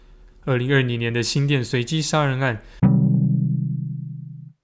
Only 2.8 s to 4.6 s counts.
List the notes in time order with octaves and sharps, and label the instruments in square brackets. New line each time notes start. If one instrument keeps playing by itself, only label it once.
[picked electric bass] C3 D#3 F#3 G3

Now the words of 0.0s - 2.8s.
二零二零年的新店随机杀人案，